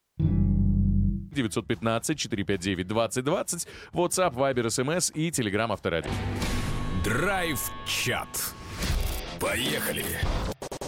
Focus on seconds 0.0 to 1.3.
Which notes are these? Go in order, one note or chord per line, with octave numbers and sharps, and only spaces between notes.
F#1 G2 E3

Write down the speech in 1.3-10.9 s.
915-459-2020, WhatsApp, Viber, SMS и Telegram Авторадио. Драйв-чат. Поехали.